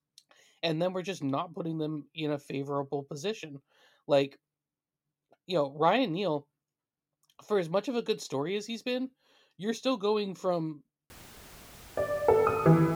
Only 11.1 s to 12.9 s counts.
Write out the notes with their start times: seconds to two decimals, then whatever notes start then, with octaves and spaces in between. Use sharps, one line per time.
11.97 D5
12.28 A4
12.47 D#6
12.66 E3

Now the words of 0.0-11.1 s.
and then we're just not putting them in a favorable position. Like, you know, Ryan Neal, for as much of a good story as he's been, you're still going from